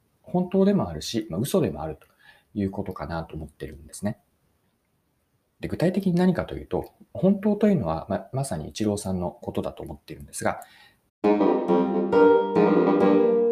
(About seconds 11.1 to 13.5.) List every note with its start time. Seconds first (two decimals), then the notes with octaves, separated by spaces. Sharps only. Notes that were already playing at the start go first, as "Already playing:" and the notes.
11.24 G#2 D#4
11.40 G2
11.46 F2
11.68 F2 G3
11.94 F2
12.12 G2 A#4
12.55 G#2 F3
12.66 G2
12.76 F2
12.86 G2
13.00 G2 A#3